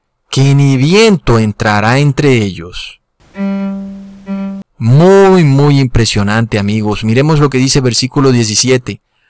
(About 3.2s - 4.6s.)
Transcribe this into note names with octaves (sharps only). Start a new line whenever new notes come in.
G3
G3